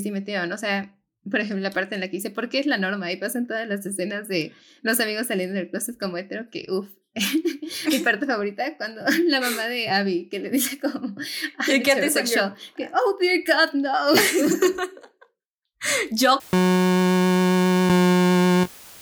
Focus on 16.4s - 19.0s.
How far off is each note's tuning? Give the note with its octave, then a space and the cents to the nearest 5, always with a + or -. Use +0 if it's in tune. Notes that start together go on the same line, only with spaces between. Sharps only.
F#3 -20
F#3 -45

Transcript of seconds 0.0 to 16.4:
sí metieron, o sea, por ejemplo, la parte en la que dice, ¿por qué es la norma? Y pasan todas las escenas de los amigos saliendo del closet como hetero, que uff. Mi parte favorita cuando la mamá de Abby, que le dice como, ¿qué te salió? Que, oh, dear God, no. yo